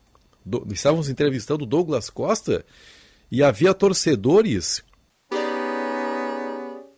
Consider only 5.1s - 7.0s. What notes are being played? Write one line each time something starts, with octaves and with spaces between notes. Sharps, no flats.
B3 C#4 D#4 G4 G#4 D5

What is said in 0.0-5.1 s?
Do, estávamos entrevistando o Douglas Costa e havia torcedores